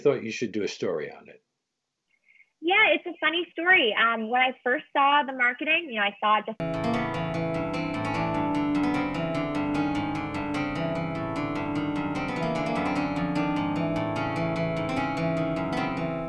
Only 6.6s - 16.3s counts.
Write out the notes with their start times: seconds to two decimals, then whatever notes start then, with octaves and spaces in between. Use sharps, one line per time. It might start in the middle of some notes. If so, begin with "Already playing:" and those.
Already playing: C#3 E3
6.74 A2
6.84 A#3
6.93 C#3 B3
7.14 E3
7.34 E3
7.54 G2
7.74 E3 C4
7.94 A2
8.05 C#4
8.14 E3 D4
8.34 G2
8.55 D3
8.75 F#2
8.83 B3
8.94 C#3 C4
9.14 E3
9.34 D3
9.55 G2
9.74 D#3 C#4
9.95 G#2
10.15 D3
10.34 G2
10.54 C#3 C4
10.75 E3
10.95 E3
11.15 A2
11.36 D3
11.55 G2
11.75 D#3
11.96 F#2
12.15 C#3 C4
12.28 B3
12.36 E3
12.42 A#3
12.55 D3 G#3
12.66 A#3
12.75 F#2 B3
12.85 C4
12.95 D3 C#4
13.16 F2
13.35 D#3 D4
13.56 G#2
13.76 E3
13.96 A2
14.16 C#3 C#4
14.36 E3
14.56 E3
14.76 G#2
14.89 C4
14.96 C#3 C#4
15.17 E3
15.37 D#3
15.56 F#2
15.72 C#3 B3 C4
15.97 E3